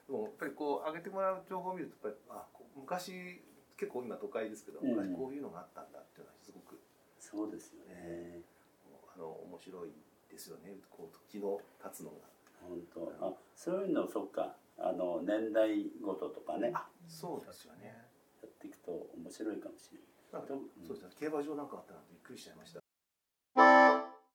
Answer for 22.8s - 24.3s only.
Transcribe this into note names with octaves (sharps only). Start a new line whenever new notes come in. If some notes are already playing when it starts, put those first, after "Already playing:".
C4 E4 A4 D5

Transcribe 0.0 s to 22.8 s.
でもやっぱりこう上げてもらう情報を見るとやっぱりあ昔結構今都会ですけどうん。昔こういうのがあったんだっていうのはすごくそうですよね。あの面白いですよねこう時の経つのが。本当。あ、そういうのそっか。あの年代ごととかね、やそうですよね。っていくと面白いかもしれなんかそうですね競馬場なんかあったなんてびっくりしちゃいました。